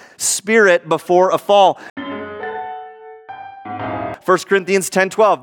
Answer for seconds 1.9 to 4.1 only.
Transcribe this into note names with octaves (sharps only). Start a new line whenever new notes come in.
F#2 A6 G7
G#3
A4 F#5 A6
G5
G#2 C4
D#1 C4 D#4 E4 F5 G#5